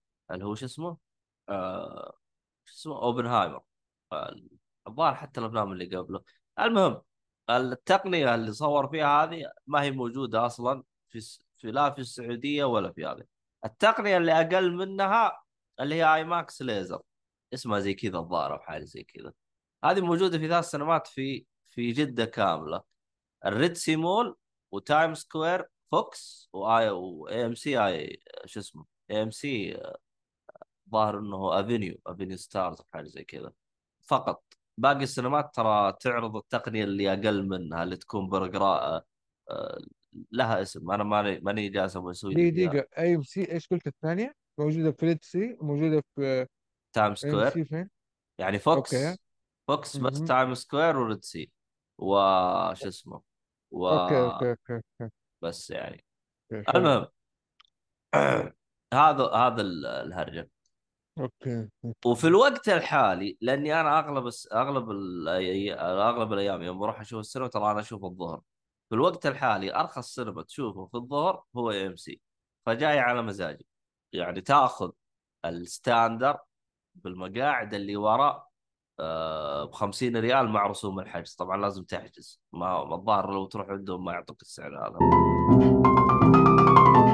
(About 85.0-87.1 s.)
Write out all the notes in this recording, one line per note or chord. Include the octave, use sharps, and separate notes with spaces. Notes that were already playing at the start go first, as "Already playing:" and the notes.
Already playing: E2 C3 F3 G#3 A5 A#5
B5
C2 B2 G3
C6
C6
D6
C2 C3 E3 G3 D6
D#6
D6
D6
C#6
C6
B5
B2 G#3 A5